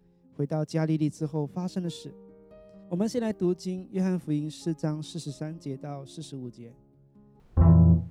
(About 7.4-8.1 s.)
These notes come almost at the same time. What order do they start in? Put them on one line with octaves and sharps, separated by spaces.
F2 E3 A#2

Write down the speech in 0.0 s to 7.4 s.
回到加利利之后发生的事。我们先来读经《约翰福音》四章四十三节到四十五节。